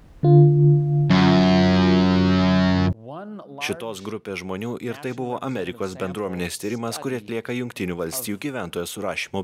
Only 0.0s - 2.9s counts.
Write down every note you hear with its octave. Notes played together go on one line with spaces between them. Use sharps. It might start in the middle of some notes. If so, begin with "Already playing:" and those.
D3 F4
F#2